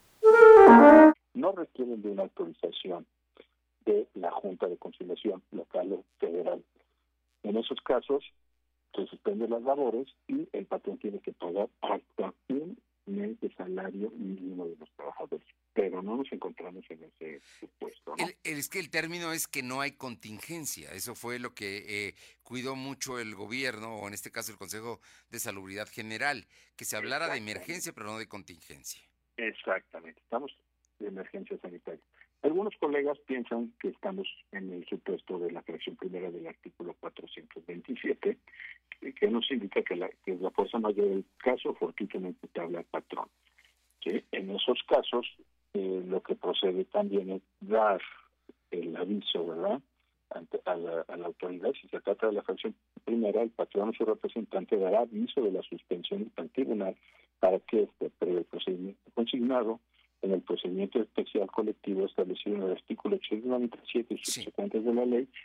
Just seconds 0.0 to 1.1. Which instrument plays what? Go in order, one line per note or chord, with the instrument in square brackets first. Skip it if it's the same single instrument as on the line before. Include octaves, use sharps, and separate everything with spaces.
[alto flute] A4
A#4
A4
G4
A#3
D4
D#4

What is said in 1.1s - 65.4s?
no requieren de una autorización de la Junta de Conciliación local o federal. En esos casos, se suspenden las labores y el patrón tiene que pagar hasta un mes de salario mínimo de los trabajadores. Pero no nos encontramos en ese supuesto. ¿no? es que el término es que no hay contingencia. Eso fue lo que eh, cuidó mucho el gobierno, o en este caso el Consejo de Salubridad General, que se hablara de emergencia, pero no de contingencia. Exactamente, estamos de emergencia sanitaria. Algunos colegas piensan que estamos en el supuesto de la creación primera del artículo 427, que nos indica que la, que la fuerza mayor del caso fortuitamente imputable al patrón. Que en esos casos eh, lo que procede también es dar el aviso, ¿verdad? Ante, a, la, autoridad, si se trata de la fracción primera, el patrón o su representante dará aviso de la suspensión del tribunal para que este procedimiento consignado en el procedimiento especial colectivo establecido en el artículo 897 y subsecuentes de la ley